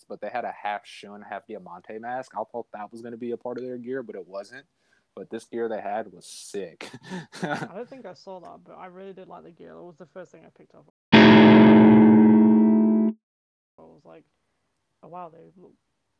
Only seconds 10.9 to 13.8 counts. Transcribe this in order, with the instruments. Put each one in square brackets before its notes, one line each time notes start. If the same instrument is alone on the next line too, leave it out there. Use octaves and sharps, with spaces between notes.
[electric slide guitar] A3 D#4 E4 F#4 G#4